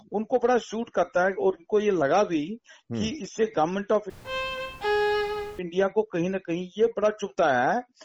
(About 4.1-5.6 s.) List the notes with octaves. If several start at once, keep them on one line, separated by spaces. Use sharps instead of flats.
C5
G#4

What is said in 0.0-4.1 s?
उनको बड़ा शूट करता है और उनको ये लगा भी कि हम्म। इससे गवर्नमेंट ऑफ़